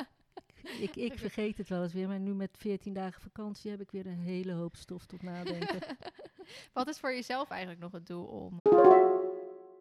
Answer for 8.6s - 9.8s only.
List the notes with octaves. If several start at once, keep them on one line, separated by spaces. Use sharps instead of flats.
G#4
F4
C#5
F#4
E5